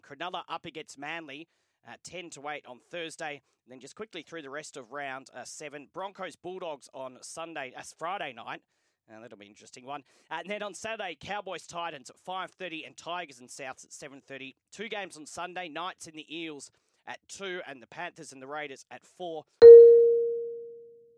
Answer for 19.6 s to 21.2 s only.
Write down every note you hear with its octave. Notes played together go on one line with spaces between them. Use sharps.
A#4